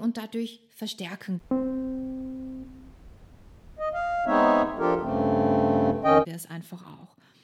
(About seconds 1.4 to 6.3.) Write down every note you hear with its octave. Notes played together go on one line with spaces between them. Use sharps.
C4
D#5
F5
G#3 B3 C4 D#4 C#5 E5
F3 D4 F4 G4 A4 A#4
G2 C#3 A3 C4
F2 D#3 C#4 D#5 G5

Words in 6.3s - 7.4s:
wir es einfach auch.